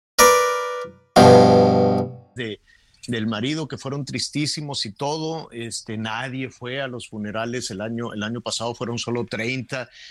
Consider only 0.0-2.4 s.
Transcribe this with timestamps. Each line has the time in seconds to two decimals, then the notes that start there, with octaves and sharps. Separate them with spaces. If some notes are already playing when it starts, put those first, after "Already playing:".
0.19 A#4 B4 D5
1.16 G2 B2 F3